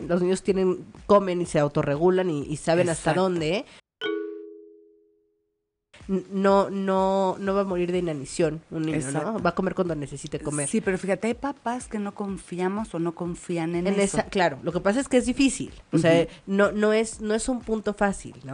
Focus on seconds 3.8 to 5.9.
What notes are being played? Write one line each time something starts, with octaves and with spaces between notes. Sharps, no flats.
E4 G#4 A4